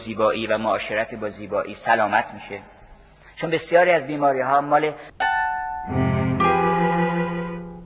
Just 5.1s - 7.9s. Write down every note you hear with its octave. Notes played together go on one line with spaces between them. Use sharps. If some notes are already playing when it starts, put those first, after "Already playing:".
F#5 A5
F2 G#2 C3
F3 G4 G#4 B4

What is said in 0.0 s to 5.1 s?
زیبایی و معاشرت با زیبایی سلامت میشه. چون بسیاری از بیماری ها مال